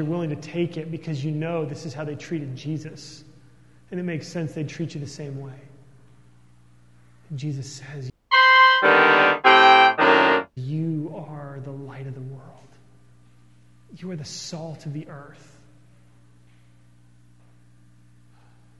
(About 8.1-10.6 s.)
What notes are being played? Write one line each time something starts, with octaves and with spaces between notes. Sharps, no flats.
C5 B5 C6
D3 D#3 G3 A#3 B3
A2 C4 G4 G5
F#2 A2 D#3 A#3 D4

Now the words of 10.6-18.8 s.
You are the light of the world, you are the salt of the earth.